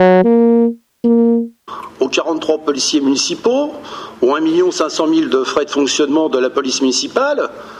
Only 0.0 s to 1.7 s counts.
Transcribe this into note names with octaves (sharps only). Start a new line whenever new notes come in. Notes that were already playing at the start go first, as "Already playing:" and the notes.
Already playing: F#3
A#3
A#3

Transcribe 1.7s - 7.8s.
aux 43 policiers municipaux, aux 1 500 000 de frais de fonctionnement de la police municipale.